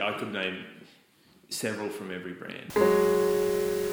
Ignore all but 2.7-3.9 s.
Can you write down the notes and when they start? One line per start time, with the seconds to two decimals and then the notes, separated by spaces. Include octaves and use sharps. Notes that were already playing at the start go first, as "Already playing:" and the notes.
2.76 G#3
2.81 F#3